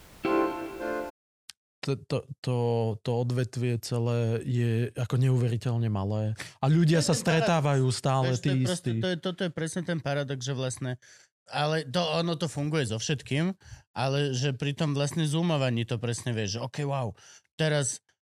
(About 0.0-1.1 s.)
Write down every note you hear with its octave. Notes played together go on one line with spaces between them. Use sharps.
A3 D4 E4 F4 G4 C5
A3 D4 F4 C5